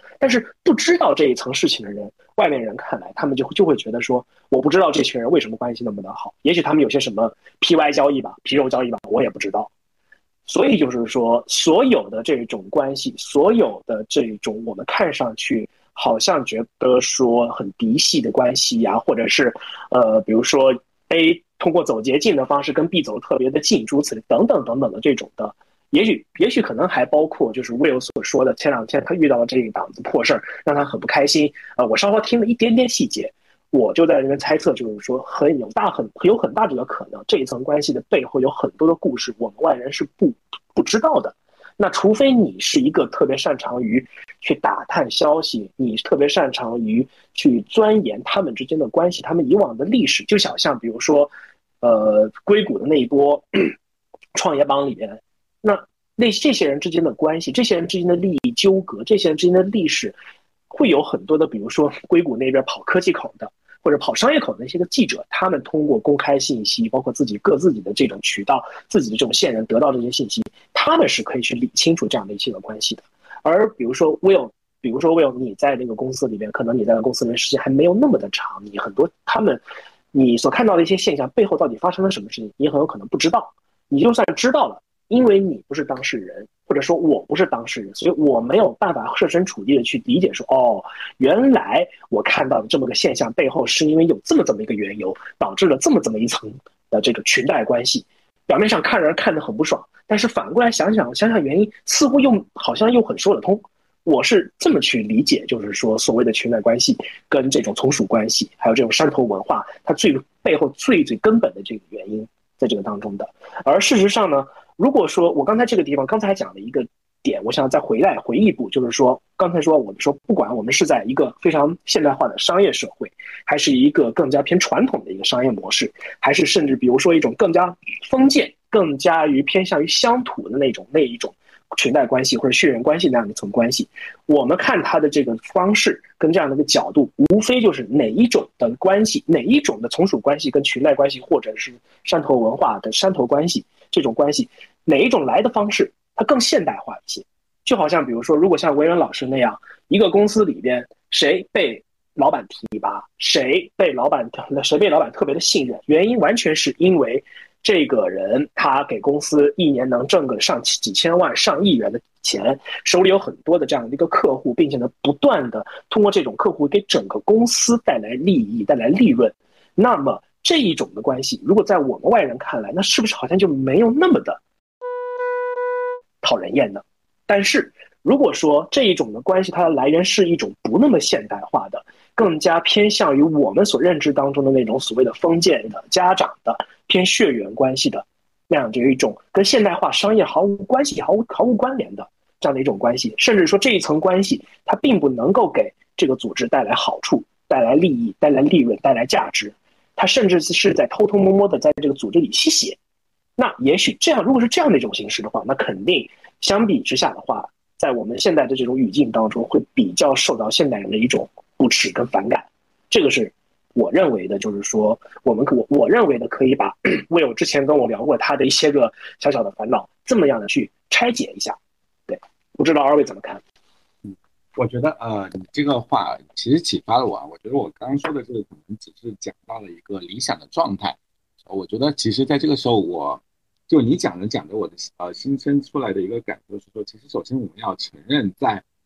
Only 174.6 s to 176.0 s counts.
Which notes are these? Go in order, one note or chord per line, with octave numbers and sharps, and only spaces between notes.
B4
B4
B4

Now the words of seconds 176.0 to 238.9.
讨人厌呢，但是如果说这一种的关系，它的来源是一种不那么现代化的，更加偏向于我们所认知当中的那种所谓的封建的家长的偏血缘关系的那样的一种跟现代化商业毫无关系、毫无毫无关联的这样的一种关系，甚至说这一层关系它并不能够给这个组织带来好处、带来利益、带来利润、带来价值，它甚至是在偷偷摸摸的在这个组织里吸血。那也许这样，如果是这样的一种形式的话，那肯定相比之下的话，在我们现在的这种语境当中，会比较受到现代人的一种不耻跟反感。这个是我认为的，就是说，我们我我认为的，可以把 Will 之前跟我聊过他的一些个小小的烦恼，这么样的去拆解一下。对，不知道二位怎么看？嗯，我觉得呃，你这个话其实启发了我啊。我觉得我刚刚说的这个可能只是讲到了一个理想的状态。我觉得其实在这个时候，我就你讲着讲着，我的呃新生出来的一个感受是说，其实首先我们要承认，在